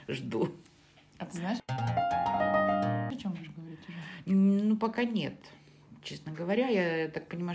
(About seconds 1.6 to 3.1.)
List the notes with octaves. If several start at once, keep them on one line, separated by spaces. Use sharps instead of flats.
C3
A#2
F2
F5
F2 G#5
G2 A#5
F5
D#5
D#5
F5
A#2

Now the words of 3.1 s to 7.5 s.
о чем будешь говорить уже? Ну, пока нет. Честно говоря, я так понимаю,